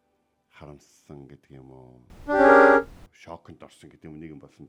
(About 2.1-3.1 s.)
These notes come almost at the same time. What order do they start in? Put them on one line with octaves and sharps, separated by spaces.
D4 G4 C#4 G#4 A#4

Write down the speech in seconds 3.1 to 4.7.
Шоконд орсон гэдэг юм нэг юм болсон.